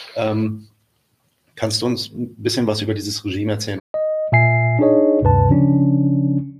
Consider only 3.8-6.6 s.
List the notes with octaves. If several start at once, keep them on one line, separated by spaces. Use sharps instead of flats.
D#5
A#2 E5 G#5 C7
D4 D#4 G#4 C#5 D#5
D2 G2 C3 B4 A5
C#3 F3 C#4 D4